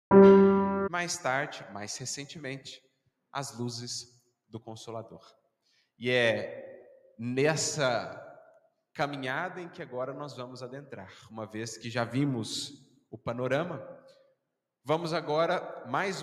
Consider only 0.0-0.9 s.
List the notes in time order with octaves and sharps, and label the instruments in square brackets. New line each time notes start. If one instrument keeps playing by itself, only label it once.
[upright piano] G3